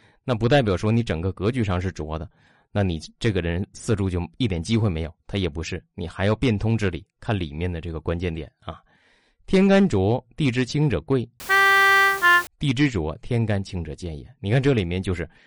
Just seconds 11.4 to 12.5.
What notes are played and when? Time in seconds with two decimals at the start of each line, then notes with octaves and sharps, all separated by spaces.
11.50 G4
12.23 F4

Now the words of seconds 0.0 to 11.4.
那不代表说你整个格局上是浊的，那你这个人四柱就一点机会没有，他也不是，你还要变通之理，看里面的这个关键点啊。天干浊，地支清者贵。